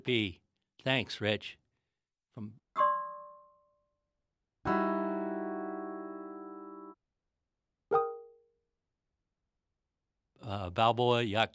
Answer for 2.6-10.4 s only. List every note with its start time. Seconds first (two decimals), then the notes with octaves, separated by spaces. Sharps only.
2.76 D5 C6 C#6 D#6 E6
4.65 G3 D#4 E4 F#4 G#5
7.91 G#4 A#4 G5 D#6